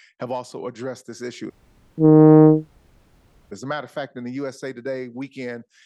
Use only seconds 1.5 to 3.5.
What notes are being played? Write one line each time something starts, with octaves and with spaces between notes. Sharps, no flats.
D#3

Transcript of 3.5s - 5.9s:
As a matter of fact, in the USA Today weekend